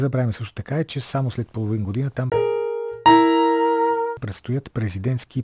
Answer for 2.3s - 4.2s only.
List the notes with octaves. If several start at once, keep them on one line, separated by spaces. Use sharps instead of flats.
G#4 A#4
E4 A#4 A#5